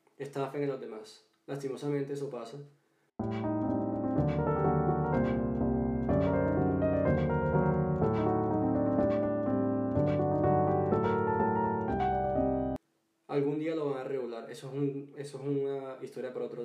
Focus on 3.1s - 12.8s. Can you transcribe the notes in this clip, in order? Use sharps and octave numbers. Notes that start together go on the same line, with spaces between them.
A2 G3
D#4
C4
A2 G3 D4
C4
D4
C4
D#2 D3 F#3 D4
A#4
A4
G4
D#2 D3 F#3 F#4
F#4
A#4
C2 A#2 G3 C5
C2 A#2 G3
F#2 D3 G3 D5
A#4
C5
D#4
F#2 D3 G3 F#4
F#4
D#5
D5
D#2 D3 F#3 C5
C5
A#4
C5
D#2 D3 F#3 A#4
C5
A#4
A2 F#3 A4
D#4
F#4
A2 F#3 D#4
C4
D4
C4
A2 G3 D4
D4
A2 G3 C4
G2 D3 F#3 D4
D4
F#4
D#4
G2 D3 F#3 F#4
G4
A2 F#3 A4
A#4
A5
A2 F#3 A5
A#5
A5
C2 C3 G3 G5
F#5
D5
D5
C2 C3 G3 D#5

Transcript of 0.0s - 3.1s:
estafen a los demás. Lastimosamente eso pasa.